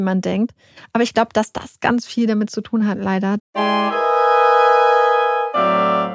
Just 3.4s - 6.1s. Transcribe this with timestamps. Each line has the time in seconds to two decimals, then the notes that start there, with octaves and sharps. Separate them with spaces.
3.56 G#3 E4 G4 D5 G#5 C6
3.91 A#4 B4 D#5 E5 G#5
5.54 A2 F#3 C4 D5 E5 F5